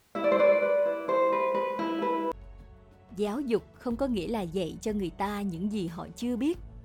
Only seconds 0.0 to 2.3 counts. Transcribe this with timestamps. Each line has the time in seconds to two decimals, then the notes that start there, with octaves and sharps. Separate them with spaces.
0.15 E4 E5
0.24 D5
0.32 C5
0.39 B4 D5
0.62 B4
0.85 E4
1.08 E4 C5
1.32 B4
1.55 B4
1.79 E4
2.02 E4 B4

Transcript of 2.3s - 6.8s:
Giáo dục không có nghĩa là dạy cho người ta những gì họ chưa biết.